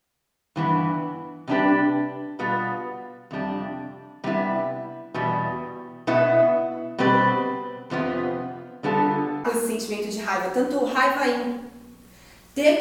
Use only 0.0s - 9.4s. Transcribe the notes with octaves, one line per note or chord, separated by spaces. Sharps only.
G2 E3 B3
C3 G3 D4 G4 B4
B2 G3 B3 F4
F2 C3 G3 D4
C3 G3 B3 E4
E2 B2 G3
B2 B3 E4
B2 G3 C4 G4 B4
F2 C3 F3 B3
D3 G3 B3 F4 A4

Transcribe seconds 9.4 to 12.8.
com esse sentimento de raiva? Tanto raiva em ter